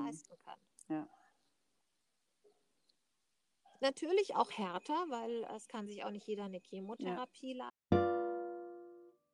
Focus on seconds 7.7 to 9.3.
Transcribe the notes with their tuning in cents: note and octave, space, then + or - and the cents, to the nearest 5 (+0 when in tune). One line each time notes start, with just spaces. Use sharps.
F4 +0 B4 -30 D5 +0